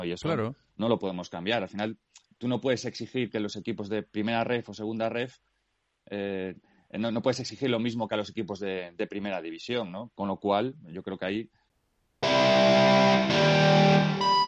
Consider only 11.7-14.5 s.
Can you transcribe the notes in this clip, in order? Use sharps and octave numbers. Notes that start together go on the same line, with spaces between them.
G3 E4
D#2 G3
B5